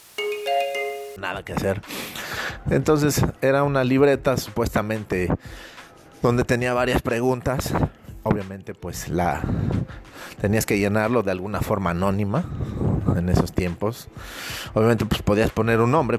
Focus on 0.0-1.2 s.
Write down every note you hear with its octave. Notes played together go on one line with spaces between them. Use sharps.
G#4 C#7
D#7
C#5 F5 F7
D#7
G#4 C7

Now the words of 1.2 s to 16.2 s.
nada que hacer. Entonces era una libreta supuestamente donde tenía varias preguntas. Obviamente pues la tenías que llenarlo de alguna forma anónima en esos tiempos. Obviamente pues podías poner un nombre,